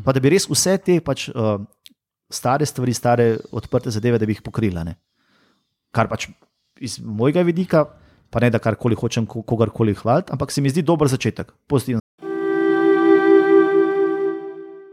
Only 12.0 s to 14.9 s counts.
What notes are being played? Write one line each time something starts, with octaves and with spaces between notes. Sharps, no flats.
E4 G4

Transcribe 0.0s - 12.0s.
Pa da bi res vse te pač, uh, stare stvari, stare odprte zadeve, da bi jih pokrila. Ne? Kar pač iz mojega vidika, pa ne da karkoli hočem ko- kogarkoli hvaliti, ampak se mi zdi dober začetek, pozitiven